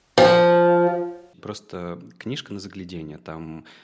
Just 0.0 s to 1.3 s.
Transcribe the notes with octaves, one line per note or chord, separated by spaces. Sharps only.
F3